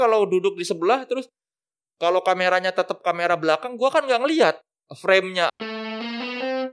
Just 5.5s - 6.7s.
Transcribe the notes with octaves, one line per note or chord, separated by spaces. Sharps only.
A3
A#3
B3
C4